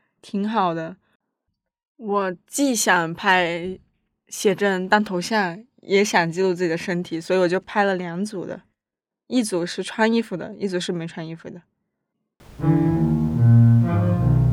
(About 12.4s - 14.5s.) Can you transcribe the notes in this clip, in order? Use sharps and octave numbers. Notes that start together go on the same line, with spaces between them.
D3 E3
D#2
A#2
G#2 F3
B1 D#3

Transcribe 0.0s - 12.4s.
挺好的。我既想拍写真当头像，也想记录自己的身体，所以我就拍了两组的，一组是穿衣服的，一组是没穿衣服的。